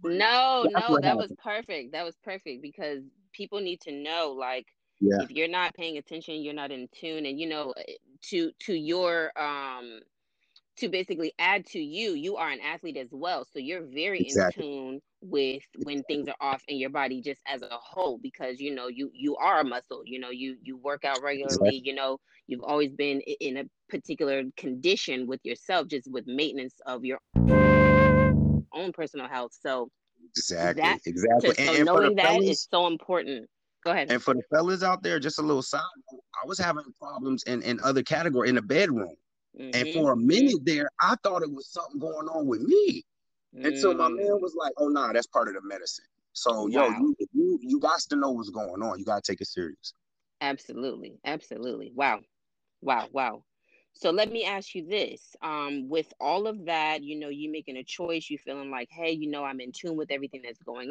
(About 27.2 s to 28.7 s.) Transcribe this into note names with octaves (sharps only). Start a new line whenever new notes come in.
A#1
D2 G2 C5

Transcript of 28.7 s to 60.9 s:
own personal health. So exactly that, exactly. so and, knowing that fellas, is so important. Go ahead. And for the fellas out there just a little side i was having problems in in other category in the bedroom. Mm-hmm. and for a minute there i thought it was something going on with me. Mm-hmm. until my man was like oh nah that's part of the medicine so, yo, you, you you got to know what's going on. You got to take it serious. Absolutely, absolutely. Wow, wow, wow. So let me ask you this: um, with all of that, you know, you making a choice, you feeling like, hey, you know, I'm in tune with everything that's going